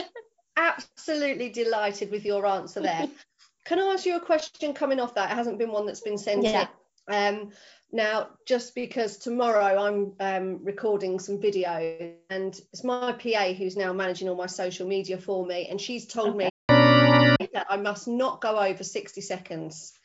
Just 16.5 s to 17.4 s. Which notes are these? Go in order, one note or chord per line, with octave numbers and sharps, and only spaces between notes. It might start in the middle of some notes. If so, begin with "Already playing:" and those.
B2 C#4 D4 D5 A#5 B5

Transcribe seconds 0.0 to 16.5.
absolutely delighted with your answer there. Can I ask you a question coming off that? It hasn't been one that's been sent yeah. in. Um, now, just because tomorrow I'm um, recording some video and it's my PA who's now managing all my social media for me, and she's told okay.